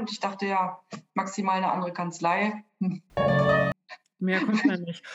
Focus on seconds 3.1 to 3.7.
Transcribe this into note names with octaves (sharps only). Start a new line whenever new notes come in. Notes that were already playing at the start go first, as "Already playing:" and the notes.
C#3 F#3 A3 C#5
D5
D5
D#5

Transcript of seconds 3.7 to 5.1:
Mehr konnte man nicht.